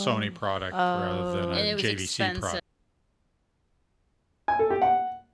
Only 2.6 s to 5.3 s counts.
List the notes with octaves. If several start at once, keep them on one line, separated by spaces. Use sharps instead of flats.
G#5
A4
G4
F#5